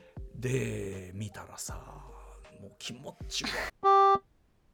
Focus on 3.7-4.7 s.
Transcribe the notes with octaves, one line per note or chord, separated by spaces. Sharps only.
G4